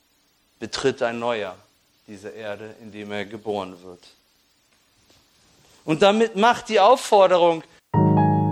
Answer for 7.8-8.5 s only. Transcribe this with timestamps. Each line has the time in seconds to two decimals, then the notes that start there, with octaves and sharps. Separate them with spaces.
7.94 G#2 D#3 F#3 A#5
8.17 G#5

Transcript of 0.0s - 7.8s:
betritt ein neuer diese Erde, in dem er geboren wird. Und damit macht die Aufforderung